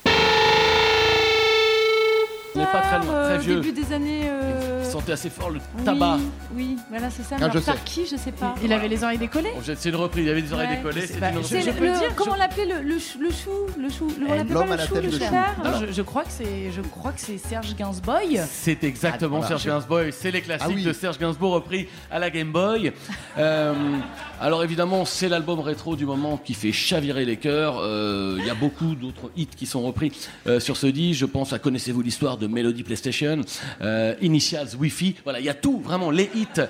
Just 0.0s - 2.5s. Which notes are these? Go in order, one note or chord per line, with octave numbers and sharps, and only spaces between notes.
A4 A#4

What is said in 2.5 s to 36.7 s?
On n'est pas très loin, très euh, vieux. Début des années. euh, Vous sentez assez fort le tabac. Oui, voilà, c'est ça. Ah, je par qui, je sais pas. Il avait les oreilles décollées Bon, C'est une reprise, il avait des oreilles Ouais, décollées. je C'est une je- C'est reprise. je le, peux le- le dire, comment je- on l'appelait le, le, chou- le chou le chou le, on l'appelait l'homme pas à le la chou tête le de chou? Non, je, je crois que c'est, je crois que c'est Serge Gainsbourg. C'est exactement Ah, voilà. Serge Gainsbourg, c'est les classiques Ah oui. de Serge Gainsbourg repris à la Game Boy. Euh, alors évidemment, c'est l'album rétro du moment qui fait chavirer les cœurs. Euh, Il y a beaucoup d'autres hits qui sont repris euh, sur ce disque. Je pense à Connaissez-vous l'histoire de Melody PlayStation, euh, Initials Wi-Fi. Voilà, il y a tout, vraiment les hits.